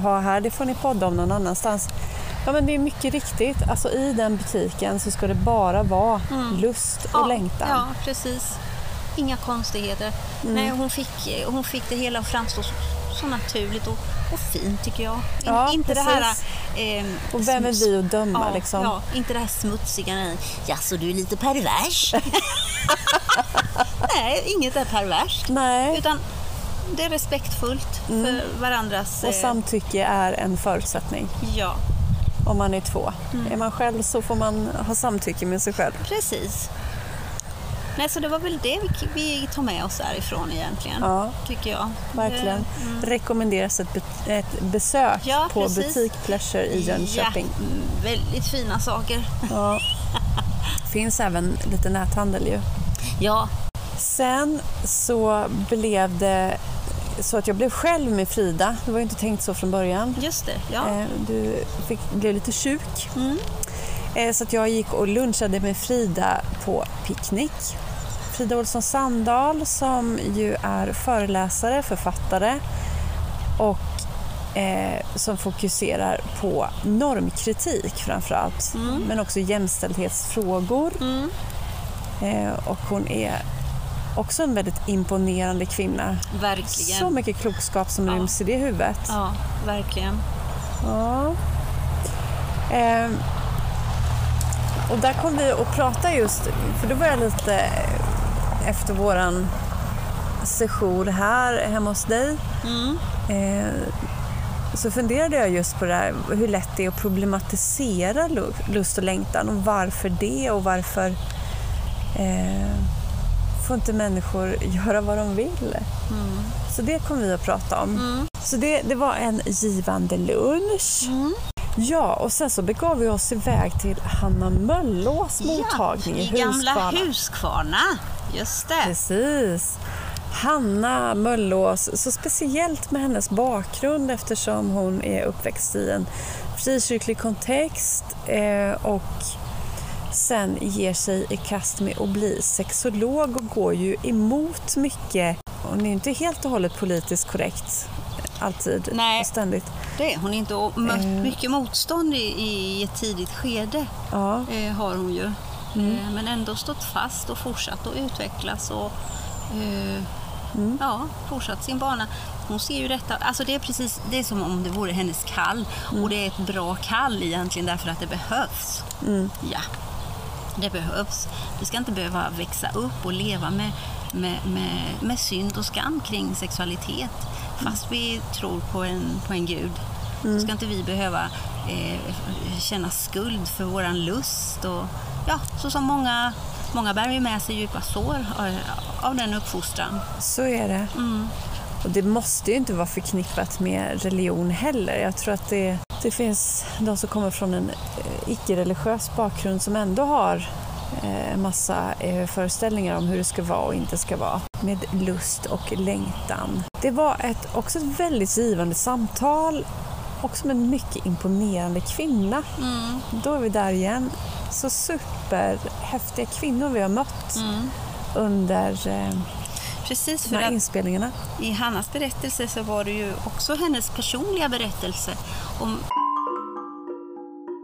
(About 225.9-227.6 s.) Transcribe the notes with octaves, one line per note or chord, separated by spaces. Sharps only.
B5
D4 C6
D6
F4 B4
E6
D4 D6
F4 B4
D4
F4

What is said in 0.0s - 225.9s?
ha här, det får ni podda om någon annanstans. Ja men det är mycket riktigt, alltså i den butiken så ska det bara vara lust och ja, längtan. Ja, precis. Inga konstigheter. Mm. Nej, hon, fick, hon fick det hela att framstå så, så naturligt och, och fint tycker jag. In, Ja, inte det här... Eh, Och vem är smuts- vi att döma ja, liksom? Ja, inte det här smutsiga. Ja, så du är lite pervers? Nej, inget är perverst. Nej, Utan det är respektfullt för varandras... och eh, samtycke är en förutsättning Ja, om man är två. Mm. Är man själv så får man ha samtycke med sig själv. precis. Nej, så det var väl det vi, vi tog med oss därifrån egentligen, Ja. tycker jag. Verkligen. Eh, Rekommenderas ett, be- ett besök Ja, på precis. butik Pleasure i Jönköping. Ja, mm, väldigt fina saker. Ja. Finns även lite näthandel ju. Ja, Sen så blev det så att jag blev själv med Frida. Det var ju inte tänkt så från början. just det. Ja. Eh, Du fick, blev lite sjuk. Mm. Eh, Så att jag gick och lunchade med Frida på picknick. Frida Olsson Sandahl som ju är föreläsare, författare och eh, som fokuserar på normkritik framför allt. Mm. Men också jämställdhetsfrågor. Mm. Eh, och hon är också en väldigt imponerande kvinna. Verkligen. Så mycket klokskap som Ja. ryms i det huvudet. Ja, verkligen. Ja. Ehm, och där kom vi att prata just, för då var jag lite efter våran session här hemma hos dig. Mm. Eh, så funderade jag just på det här, hur lätt det är att problematisera lu- lust och längtan och varför det och varför eh, får inte människor göra vad de vill? Så det kommer vi att prata om. Mm. Så det, det var en givande lunch. Mm. Ja, och sen så begav vi oss iväg till Hanna Möllås mottagning ja, i i gamla Huskvarna. Huskvarna. Just det. Precis. Hanna Möllås, så speciellt med hennes bakgrund eftersom hon är uppväxt i en frikyrklig kontext eh, och sen ger sig i kast med att bli sexolog och går ju emot mycket. Hon är inte helt och hållet politiskt korrekt alltid Nej. och ständigt. Det är hon inte. Och mött Eh. mycket motstånd i, i ett tidigt skede Ja, eh, har hon ju. Mm. Eh, men ändå stått fast och fortsatt att utvecklas och eh, Mm. ja, fortsatt sin bana. Hon ser ju detta, alltså det är precis det är som om det vore hennes kall. Mm. Och det är ett bra kall egentligen därför att det behövs. Mm. Ja, det behövs. Vi ska inte behöva växa upp och leva med, med, med, med synd och skam kring sexualitet. Fast vi tror på en, på en gud så ska inte vi behöva eh, känna skuld för våran lust. Och, ja, så som många, många bär ju med sig djupa sår av, av den uppfostran. så är det. Mm. Och det måste ju inte vara förknippat med religion heller. Jag tror att det, det finns de som kommer från en eh, icke-religiös bakgrund som ändå har eh, en massa eh, föreställningar om hur det ska vara och inte ska vara med lust och längtan. Det var ett, också ett väldigt givande samtal och som en mycket imponerande kvinna. Mm. Då är vi där igen. Så superhäftiga kvinnor vi har mött Mm. under Precis, de för här att inspelningarna. i Hannas berättelse så var det ju också hennes personliga berättelse om